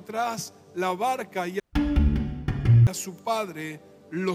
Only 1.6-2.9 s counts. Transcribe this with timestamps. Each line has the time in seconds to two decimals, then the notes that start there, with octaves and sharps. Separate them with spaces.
1.75 D4
1.96 D2
2.16 B3
2.48 C#3
2.65 A#2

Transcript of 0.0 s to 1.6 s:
atrás la barca y